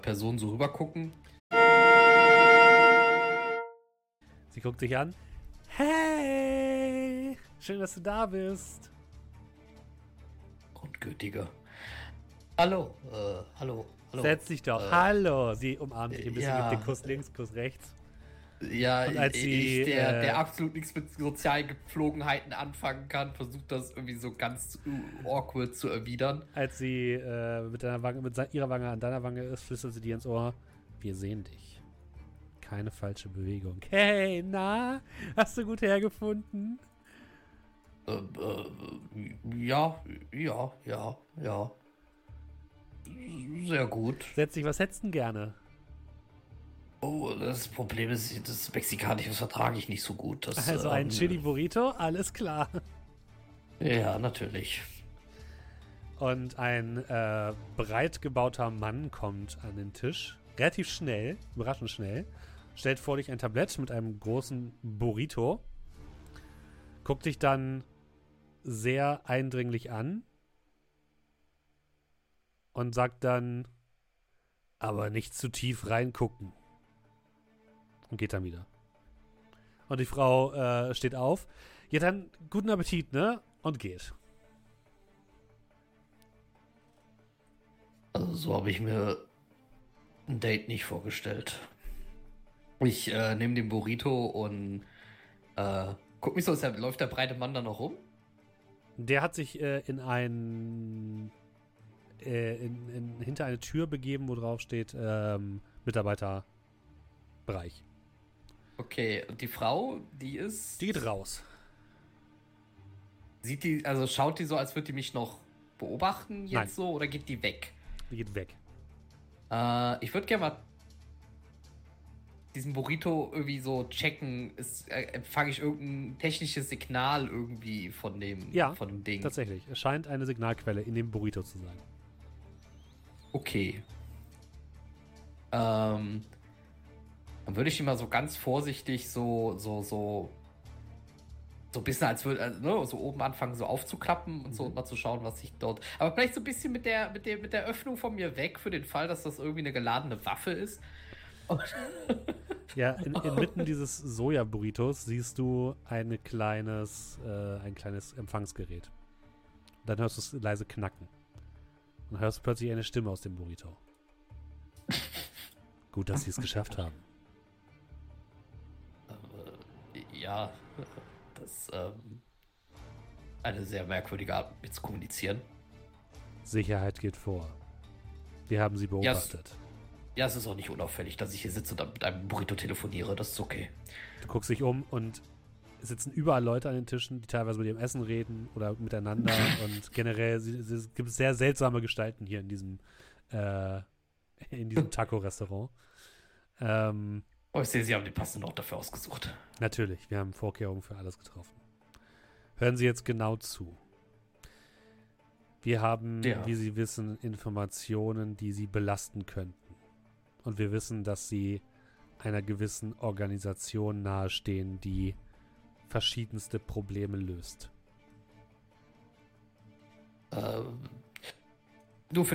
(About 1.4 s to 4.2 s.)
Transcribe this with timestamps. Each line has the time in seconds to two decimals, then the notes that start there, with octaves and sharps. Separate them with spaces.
1.54 A#4 F5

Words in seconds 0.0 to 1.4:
Person so rüber gucken.